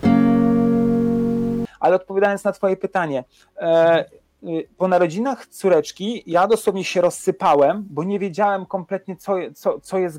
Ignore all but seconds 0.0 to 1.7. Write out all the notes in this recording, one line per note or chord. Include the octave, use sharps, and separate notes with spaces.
C#3 F#3 A#3